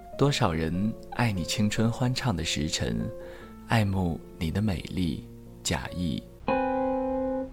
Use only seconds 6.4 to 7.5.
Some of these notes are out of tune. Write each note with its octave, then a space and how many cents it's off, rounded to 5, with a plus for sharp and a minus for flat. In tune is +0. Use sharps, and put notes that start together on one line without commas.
C4 +0 B4 +0 G#5 +0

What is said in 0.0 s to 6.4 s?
多少人爱你青春欢畅的时辰，爱慕你的美丽，假意